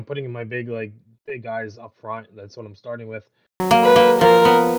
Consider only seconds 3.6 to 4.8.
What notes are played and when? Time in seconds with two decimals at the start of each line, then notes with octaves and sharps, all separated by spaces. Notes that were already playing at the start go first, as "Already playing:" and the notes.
Already playing: F#3
3.71 A#3
3.84 B4
3.96 A#3
4.21 F3 A#4
4.45 B3